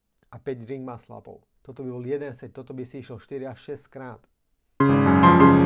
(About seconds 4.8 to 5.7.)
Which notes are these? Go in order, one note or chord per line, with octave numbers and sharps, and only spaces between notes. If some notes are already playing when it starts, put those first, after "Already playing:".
Already playing: C#3 C6
G#1
F#2
F3 C6
C#3 C6